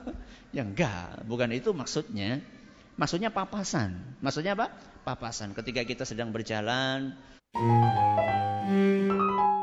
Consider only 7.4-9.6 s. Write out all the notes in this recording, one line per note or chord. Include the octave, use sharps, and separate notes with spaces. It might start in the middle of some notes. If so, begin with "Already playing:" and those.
A#2 A#5
G#5
G5
G#2 G#5
E5
G#2 G5
G3
E6
D#6
B5
G#5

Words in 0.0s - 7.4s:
ya enggak, bukan itu maksudnya. Maksudnya papasan. Maksudnya apa? Papasan. Ketika kita sedang berjalan,